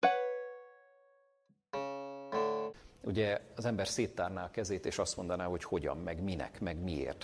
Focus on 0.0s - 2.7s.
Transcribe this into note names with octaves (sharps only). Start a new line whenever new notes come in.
B4 C#5 F#5
C#3
A2 D3